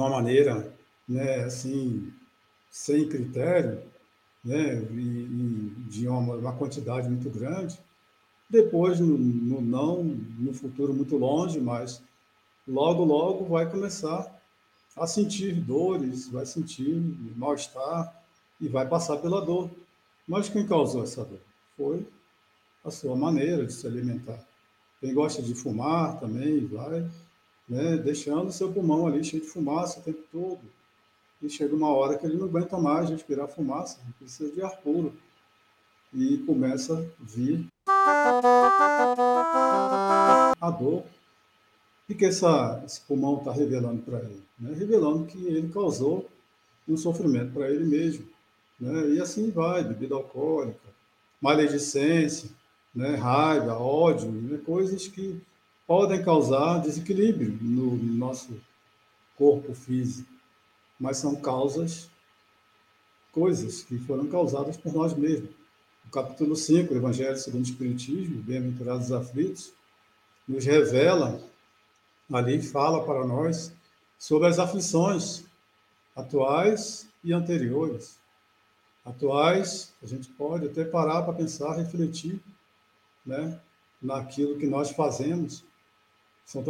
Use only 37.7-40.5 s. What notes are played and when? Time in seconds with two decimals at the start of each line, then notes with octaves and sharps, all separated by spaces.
37.88 G4
38.06 D4
38.25 B3
38.43 B3
38.62 G4
38.80 D4
38.98 B3
39.17 B3
39.35 E4
39.54 C4
39.72 G3
39.91 G3
40.09 E4
40.27 C4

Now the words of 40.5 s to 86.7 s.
a dor. O que essa, esse pulmão está revelando para ele? Né? Revelando que ele causou um sofrimento para ele mesmo. Né? E assim vai, bebida alcoólica, maledicência, né? raiva, ódio, né? coisas que podem causar desequilíbrio no nosso corpo físico, mas são causas, coisas que foram causadas por nós mesmos. O capítulo 5 do Evangelho segundo o Espiritismo, Bem-aventurados aflitos, nos revela, ali fala para nós sobre as aflições atuais e anteriores. Atuais, a gente pode até parar para pensar, refletir, né, naquilo que nós fazemos Santo